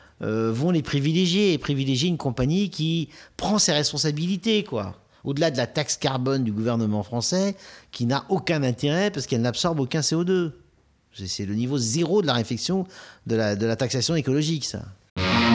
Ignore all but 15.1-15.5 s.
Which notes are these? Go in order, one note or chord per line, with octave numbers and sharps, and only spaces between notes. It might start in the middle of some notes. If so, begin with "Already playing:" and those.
F#2
A#2